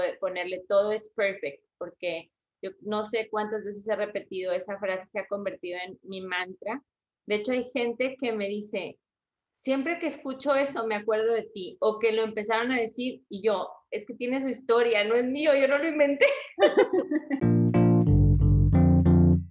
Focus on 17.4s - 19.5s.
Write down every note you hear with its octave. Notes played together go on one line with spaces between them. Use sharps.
A#2 F3 A#3 D4 F4
A#2 F3 A#3 D4 F4
A1 G2 D3
A1 G2 D3
F2 D3 F3 C4
F2 D3 F3 C4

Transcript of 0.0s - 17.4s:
ponerle todo es perfect, porque yo no sé cuántas veces he repetido esa frase, se ha convertido en mi mantra. De hecho, hay gente que me dice, siempre que escucho eso me acuerdo de ti, o que lo empezaron a decir y yo, es que tiene su historia, no es mío, yo no lo inventé.